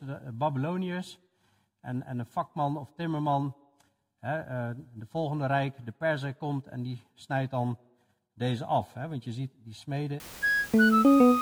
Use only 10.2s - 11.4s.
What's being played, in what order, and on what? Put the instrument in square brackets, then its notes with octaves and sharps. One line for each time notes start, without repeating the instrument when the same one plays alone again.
[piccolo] G#6
[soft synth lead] A3
[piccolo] F#6
E6
[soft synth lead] C#4 [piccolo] D#6
[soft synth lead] B3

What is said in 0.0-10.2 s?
de Babyloniërs en, en een vakman of timmerman. Hè, de volgende rijk, de Perzer, komt en die snijdt dan deze af. Hè, want je ziet die smeden